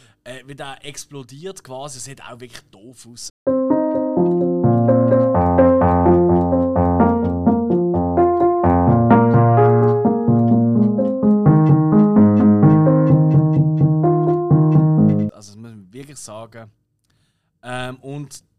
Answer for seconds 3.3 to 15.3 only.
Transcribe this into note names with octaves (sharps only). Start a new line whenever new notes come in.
C4
D#4
C4
F3
C4
A#2
C4
C4
F2
C4
F2
F3
F2
C4
F2
A#3
F2
A#3
F3
F2
F4
F4
F2
A#2
A#3
A#2
G#4
G#4
A#3
A#2
A#3
G#3
C4
G#3
D#3
D#3
G#3
G#2
G#2
D#3
C4
D#3
D#3
D#3
D#3
F4
F4
D#3
D#3
G#2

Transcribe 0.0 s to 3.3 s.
Äh, wie der explodiert quasi, sieht auch wirklich doof aus.